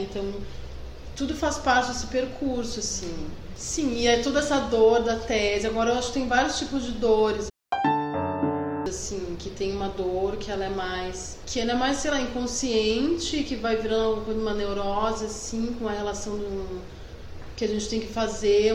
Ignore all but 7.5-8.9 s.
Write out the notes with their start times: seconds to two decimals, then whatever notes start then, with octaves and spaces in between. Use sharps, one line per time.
7.72 G5
7.84 D3 A5
8.14 F#2
8.43 D3